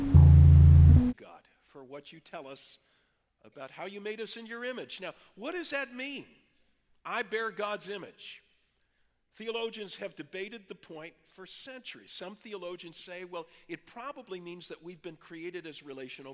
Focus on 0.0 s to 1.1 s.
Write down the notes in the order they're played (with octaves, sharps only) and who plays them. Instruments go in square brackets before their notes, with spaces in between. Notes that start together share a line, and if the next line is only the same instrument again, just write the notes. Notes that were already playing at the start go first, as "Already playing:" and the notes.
Already playing: [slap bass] C#4
E2 C#3
A#3
B3